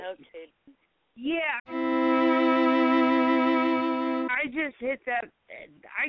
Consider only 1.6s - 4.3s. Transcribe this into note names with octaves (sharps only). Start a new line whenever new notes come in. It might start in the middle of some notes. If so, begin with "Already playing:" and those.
C4 E4